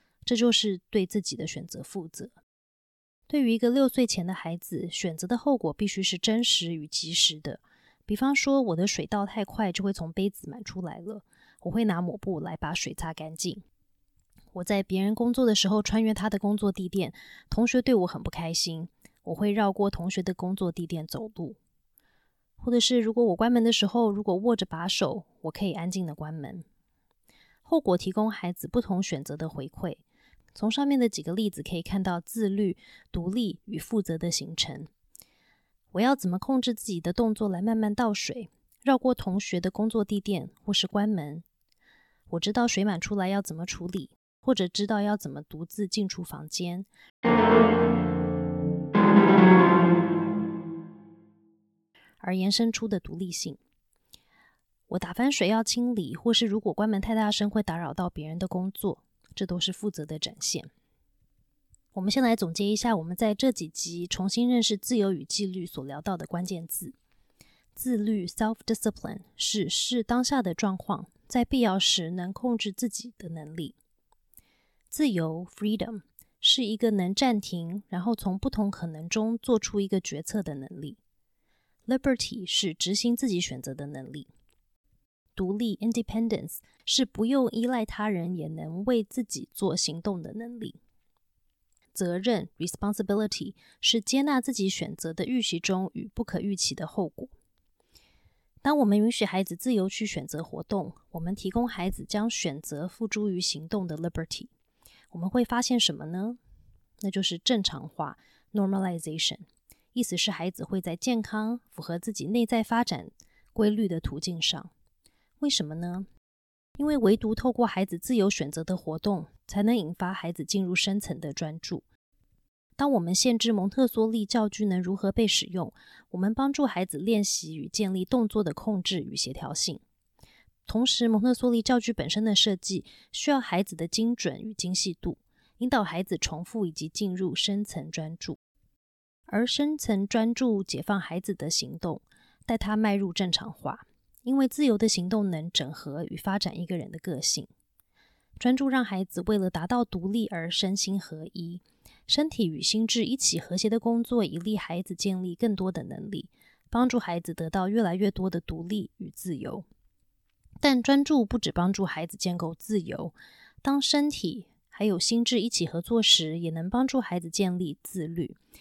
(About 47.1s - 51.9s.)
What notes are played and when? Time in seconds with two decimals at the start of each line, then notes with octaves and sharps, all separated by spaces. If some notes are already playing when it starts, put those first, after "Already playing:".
47.24 F2 D3 A#3
47.38 A3
47.51 A#3
48.95 G#2 E3 G#3
49.16 G3
49.28 G3
49.38 F#3
49.59 F3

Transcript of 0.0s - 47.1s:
这就是对自己的选择负责。对于一个六岁前的孩子，选择的后果必须是真实与及时的。比方说，我的水倒太快，就会从杯子满出来了。我会拿抹布来把水擦干净。我在别人工作的时候穿越他的工作地垫，同学对我很不开心。我会绕过同学的工作地垫走路。或者是如果我关门的时候，如果握着把手，我可以安静的关门。后果提供孩子不同选择的回馈。从上面的几个例子可以看到自律、独立与负责的形成。我要怎么控制自己的动作来慢慢倒水，绕过同学的工作地垫，或是关门？我知道水满出来要怎么处理，或者知道要怎么独自进出房间，